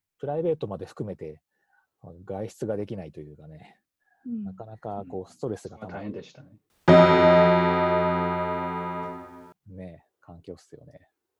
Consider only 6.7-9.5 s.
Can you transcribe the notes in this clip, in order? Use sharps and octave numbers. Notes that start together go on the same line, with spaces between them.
F2 F#4 D#5